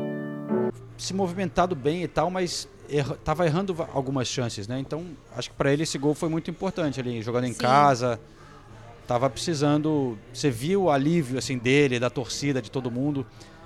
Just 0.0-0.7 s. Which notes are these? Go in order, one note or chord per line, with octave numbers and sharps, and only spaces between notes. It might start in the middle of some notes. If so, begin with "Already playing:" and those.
Already playing: D3 F#3 A3 D5
B2 F#3 A3